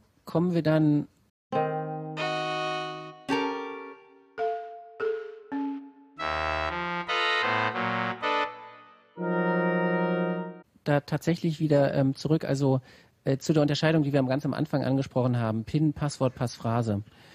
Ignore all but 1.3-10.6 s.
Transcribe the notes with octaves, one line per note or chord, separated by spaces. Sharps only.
D#3 C4
F#4 D#5
C#4 G4 A4 A#4
A4 F5
G#4 A4
C#4
D#2 E5
F3
F4 A4 B4 D#5 A#5 B5
A2 B3 C5
A#2 F#3
D4 A4 B4 D#5
F3 F#3 D#4 A#4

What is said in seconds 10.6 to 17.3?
da tatsächlich wieder ähm, zurück, also äh, zu der Unterscheidung, die wir am ganz am Anfang angesprochen haben, PIN, Passwort, Passphrase.